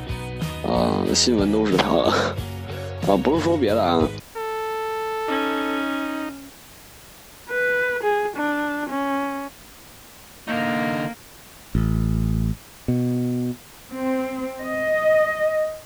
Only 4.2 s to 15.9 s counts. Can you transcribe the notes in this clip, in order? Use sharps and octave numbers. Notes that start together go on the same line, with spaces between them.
A4
C#4 D#4
B4
G#4
D4
C#4
D3 A#3 D#4
A1
B2
C4
D#5